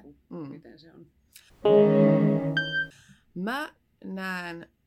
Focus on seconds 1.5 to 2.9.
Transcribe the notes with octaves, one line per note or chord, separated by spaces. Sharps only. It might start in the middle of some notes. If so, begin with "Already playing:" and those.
D#3 E3 G#3 C#4
G6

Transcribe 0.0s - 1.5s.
Niin Mm. miten se on.